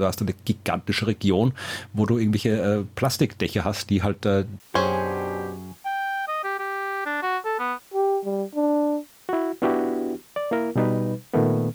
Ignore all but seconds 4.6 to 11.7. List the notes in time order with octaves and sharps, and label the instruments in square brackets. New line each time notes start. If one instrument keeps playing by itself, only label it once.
[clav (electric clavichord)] F#2 [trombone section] B2 D4 G4 [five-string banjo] C#4 G#4 [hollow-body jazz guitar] C5
[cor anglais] G5
D#5
G4
G4
D4
F#4
A4
B3
[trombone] G4
G3
D4
[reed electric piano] E4 F#4
B3 D4 E4 F#4 G4
D5
A#3 E4 A#4
B2 G3 D#4 B4
A#2 D#3 A3 B3